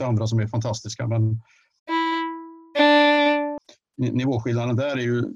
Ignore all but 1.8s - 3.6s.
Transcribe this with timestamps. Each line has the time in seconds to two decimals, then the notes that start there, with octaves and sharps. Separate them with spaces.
1.89 E4
2.76 D4